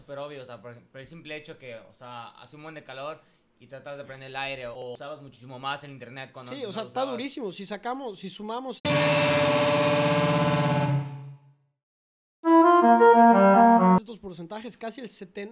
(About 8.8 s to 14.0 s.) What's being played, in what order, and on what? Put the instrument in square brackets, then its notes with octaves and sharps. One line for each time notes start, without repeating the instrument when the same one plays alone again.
[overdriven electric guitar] C#3 D4
[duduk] E4
F4
A#3
A#4
A#3
G3
A#3
F#3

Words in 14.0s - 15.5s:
estos porcentajes, casi el seten-